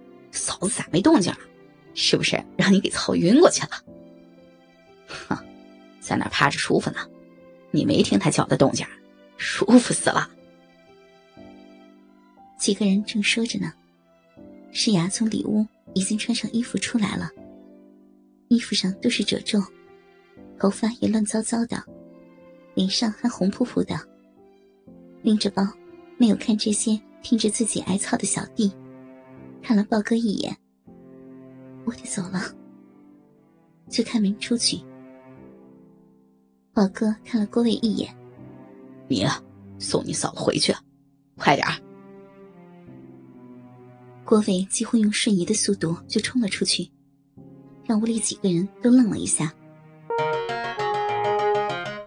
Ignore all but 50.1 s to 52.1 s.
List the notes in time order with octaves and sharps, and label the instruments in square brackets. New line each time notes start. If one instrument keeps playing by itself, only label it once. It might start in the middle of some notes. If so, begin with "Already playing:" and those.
Already playing: [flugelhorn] A#4
[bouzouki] D#3
F#3
A#3
F#3
[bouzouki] F#3 [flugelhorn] G#4
[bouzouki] F#3
A#2
G#3
G#3
G#3
F3
G#3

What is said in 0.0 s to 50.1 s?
嫂子咋没动静了？是不是让你给操晕过去了？哼，在那趴着舒服呢，你没听他叫的动静，舒服死了。几个人正说着呢，诗雅从里屋已经穿上衣服出来了，衣服上都是褶皱，头发也乱糟糟的，脸上还红扑扑的，拎着包，没有看这些听着自己挨操的小弟，看了豹哥一眼，我得走了，就开门出去。豹哥看了郭伟一眼，你啊，送你嫂子回去，快点郭伟几乎用瞬移的速度就冲了出去，让屋里几个人都愣了一下。